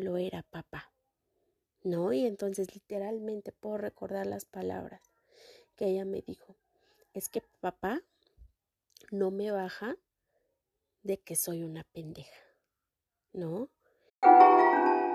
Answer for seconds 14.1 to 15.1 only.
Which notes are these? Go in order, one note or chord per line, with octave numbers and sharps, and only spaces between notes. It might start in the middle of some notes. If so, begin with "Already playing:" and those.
D#4 F4 G#4 B4 F#5 G5
G4 G#4 E5 G#5 A#5 C#6
F4 F5 A#5
C#4 D4
A5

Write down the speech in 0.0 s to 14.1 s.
lo era papá. ¿No? Y entonces literalmente puedo recordar las palabras que ella me dijo. Es que papá no me baja de que soy una pendeja. ¿no?